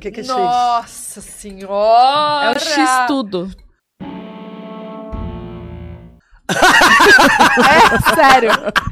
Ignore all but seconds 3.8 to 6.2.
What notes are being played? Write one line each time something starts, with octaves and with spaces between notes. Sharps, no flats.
F#3 A3 C#4 D4
A#1 E2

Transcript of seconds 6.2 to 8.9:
É sério.